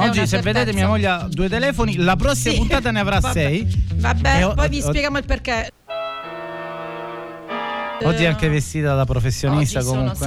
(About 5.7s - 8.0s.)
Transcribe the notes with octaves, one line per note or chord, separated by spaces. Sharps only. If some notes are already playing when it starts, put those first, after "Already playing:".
C#3 E5
A#2 E3
A#3 C4 E4 G#4 D5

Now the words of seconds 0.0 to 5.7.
Oggi se vedete mia moglie ha due telefoni, la prossima Sì. puntata ne avrà Vabbè. sei. Vabbè, E o- poi vi spieghiamo il perché.